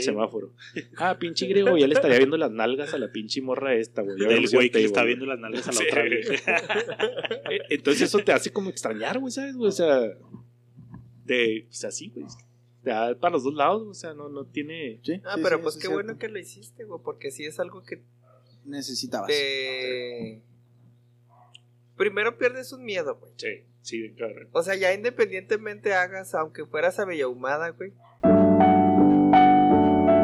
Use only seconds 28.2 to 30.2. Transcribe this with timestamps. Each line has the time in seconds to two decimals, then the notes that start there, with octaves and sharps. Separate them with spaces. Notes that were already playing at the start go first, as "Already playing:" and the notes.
28.23 G2 F#3 A3 D4 E5
28.60 F#5
28.98 D3 G3 B3 D4
29.33 F#5
29.70 F#2 F#3 A3 D4
30.07 E5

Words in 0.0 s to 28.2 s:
el semáforo. Ah, pinche griego, ya le estaría viendo las nalgas a la pinche morra esta, güey. Del güey que le está güey. viendo las nalgas a la Sí. otra vieja. Eh, Entonces eso te hace como extrañar, güey, ¿sabes? güey? O sea, de, o sea, sí, güey. Te da para los dos lados, o sea, no, no tiene... Sí, Ah, sí, pero sí, pues qué bueno que lo hiciste, güey, porque sí es algo que Necesitabas. te... Primero pierdes un miedo, güey. Sí, sí, bien cabrón. O sea, ya independientemente hagas, aunque fueras a Villahumada, güey.